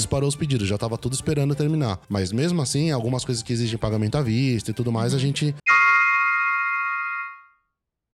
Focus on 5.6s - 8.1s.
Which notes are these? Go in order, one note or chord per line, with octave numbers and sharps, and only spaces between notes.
C#6 D#6 F6 A#6 C7 D#7